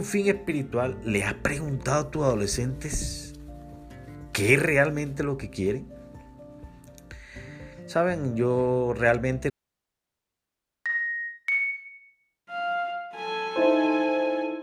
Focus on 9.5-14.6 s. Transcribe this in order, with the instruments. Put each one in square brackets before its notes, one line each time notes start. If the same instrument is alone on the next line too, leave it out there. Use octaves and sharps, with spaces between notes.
[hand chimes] A#6
C#7
[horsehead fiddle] F5
A4 G#5
[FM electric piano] D#4 E4 C5